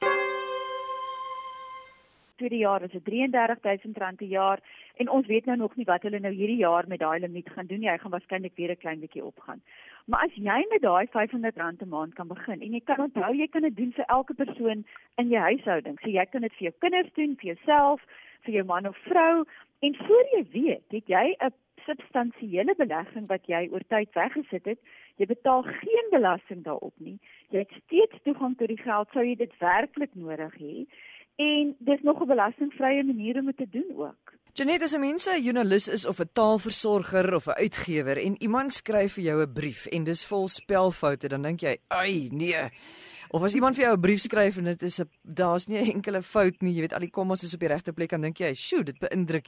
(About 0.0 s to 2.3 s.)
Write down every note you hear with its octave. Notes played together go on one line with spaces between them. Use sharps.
G4 C5 C#5 C6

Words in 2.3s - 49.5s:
tweede jaar was dit R33000 'n jaar en ons weet nou nog nie wat hulle nou hierdie jaar met daai limiet gaan doen nie. Hy gaan waarskynlik weer 'n klein bietjie opgaan. Maar as jy met daai R500 'n maand kan begin en jy kan onthou jy kan dit doen vir elke persoon in jou huishouding. So jy kan dit vir jou kinders doen, vir jouself, vir jou man of vrou en voor jy weet, het jy 'n substansiële belegging wat jy oor tyd weggesit het. Jy betaal geen belasting daarop nie. Jy het steeds toegang tot die geld sou jy dit werklik nodig hê. En dis nog 'n belastingvrye manier om dit te doen ook. Janet, as 'n mens 'n joernalis is of 'n taalversorger of 'n uitgewer en iemand skryf vir jou 'n brief en dis vol spelfoute, dan dink jy, "Ai, nee." Of as iemand vir jou 'n brief skryf en dit is 'n daar's nie 'n enkele fout nie, jy weet al die kommas is op die regte plek, dan dink jy, "Sjoe, dit beïndruk